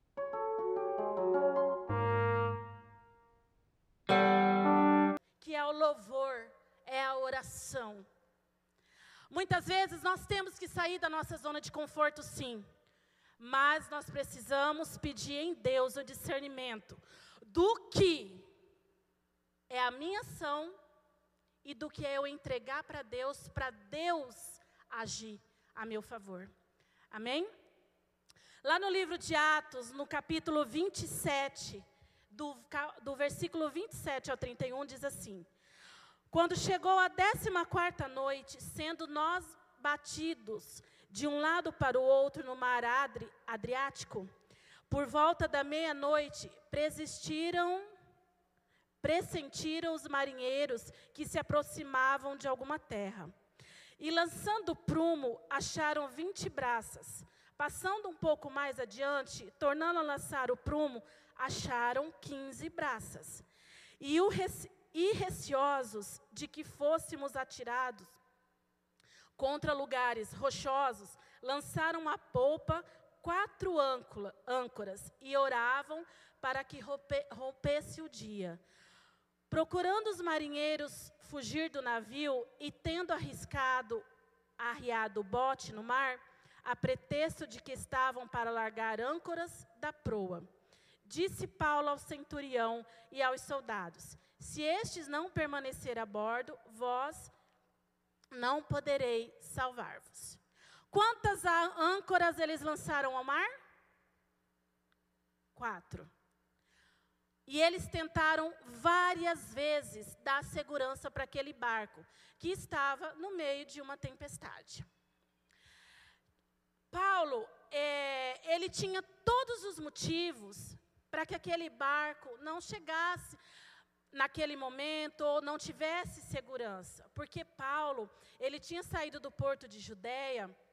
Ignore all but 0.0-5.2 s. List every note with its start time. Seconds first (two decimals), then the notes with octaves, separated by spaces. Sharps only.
0.17 C#5
0.33 A4
0.58 F#4
0.76 G4
0.98 G#3
1.17 F#3
1.34 C#4
1.56 C6
1.90 G#2 A#3 A#4
4.09 E2 G3 A4 F#5
4.65 D4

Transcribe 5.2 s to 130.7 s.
que é o louvor, é a oração. Muitas vezes nós temos que sair da nossa zona de conforto, sim. Mas nós precisamos pedir em Deus o discernimento do que é a minha ação e do que eu entregar para Deus, para Deus agir a meu favor. Amém? Lá no livro de Atos, no capítulo 27, do, do versículo 27 ao 31, diz assim: Quando chegou a décima quarta noite, sendo nós batidos de um lado para o outro no mar Adri, Adriático, por volta da meia-noite, presistiram, pressentiram os marinheiros que se aproximavam de alguma terra. E lançando prumo, acharam vinte braças. Passando um pouco mais adiante, tornando a lançar o prumo, acharam quinze braças. E, o, e receosos de que fôssemos atirados contra lugares rochosos, lançaram a polpa quatro âncoras e oravam para que rompesse o dia. Procurando os marinheiros fugir do navio e tendo arriscado, arriado o bote no mar, a pretexto de que estavam para largar âncoras da proa. Disse Paulo ao centurião e aos soldados: Se estes não permanecer a bordo, vós não poderei salvar-vos. Quantas âncoras eles lançaram ao mar? Quatro. E eles tentaram várias vezes dar segurança para aquele barco, que estava no meio de uma tempestade. Paulo, é, ele tinha todos os motivos para que aquele barco não chegasse naquele momento ou não tivesse segurança, porque Paulo, ele tinha saído do porto de Judéia